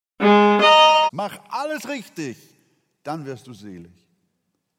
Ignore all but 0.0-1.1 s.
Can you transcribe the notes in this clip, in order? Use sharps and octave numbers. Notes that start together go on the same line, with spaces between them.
G#3
D#5 A#5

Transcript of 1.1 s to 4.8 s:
Mach alles richtig. Dann wirst du selig.